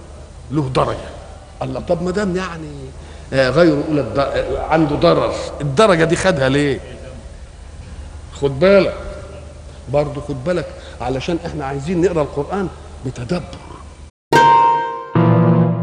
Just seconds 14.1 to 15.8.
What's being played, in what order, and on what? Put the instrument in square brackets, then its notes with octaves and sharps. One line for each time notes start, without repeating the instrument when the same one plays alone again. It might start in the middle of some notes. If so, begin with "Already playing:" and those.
[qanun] A#4 C5
[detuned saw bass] A#2 [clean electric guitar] E3 F3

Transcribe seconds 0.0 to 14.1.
له درجة. الله طب ما دام يعني غير أولى عنده ضرر الدرجة دي خدها ليه؟ خد بالك. برضه خد بالك. علشان إحنا عايزين نقرأ القرآن بتدبر.